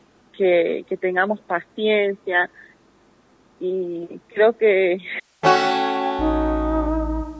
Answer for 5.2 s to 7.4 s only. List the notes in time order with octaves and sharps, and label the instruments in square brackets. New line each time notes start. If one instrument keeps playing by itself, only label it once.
[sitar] A3 C#4 F#4 [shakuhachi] G5
[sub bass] A1 [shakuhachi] D#4